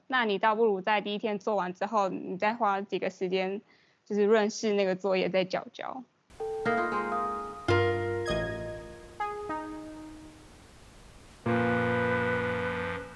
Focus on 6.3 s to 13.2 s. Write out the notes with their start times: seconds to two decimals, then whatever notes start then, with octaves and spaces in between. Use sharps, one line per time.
6.40 A4 G5
6.66 A#3 D#4 E4 F6 A#6 C7
6.77 D#4 F4
6.92 G#3 C4
7.12 F5 D#6
7.68 G2 F4 A#4
8.26 A1 D#5 G#6
9.20 G#4
9.49 D#4
11.46 F#2 A#2 F3 A#3 B4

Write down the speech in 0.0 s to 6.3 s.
那你倒不如在第一天做完之后，你再花几个时间。就是润饰那个作业在交交，